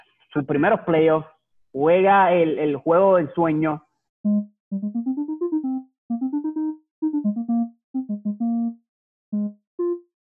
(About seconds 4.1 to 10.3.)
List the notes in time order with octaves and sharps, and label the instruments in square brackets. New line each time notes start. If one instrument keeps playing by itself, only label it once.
[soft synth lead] G#3
G3
G#3
A#3
C4
D4
D#4
F4
D#4
C4
A#3
C4
D4
D#4
D#4
D#4
D4
G#3
A#3
A#3
C4
G#3
G#3
A#3
G#3
F4